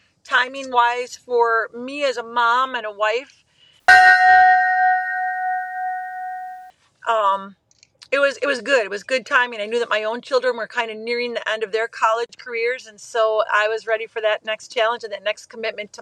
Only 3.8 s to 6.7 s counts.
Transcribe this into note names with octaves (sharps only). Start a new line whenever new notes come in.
F#5 F#6 G6 A#6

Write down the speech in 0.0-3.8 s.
timing wise, for me as a mom and a wife,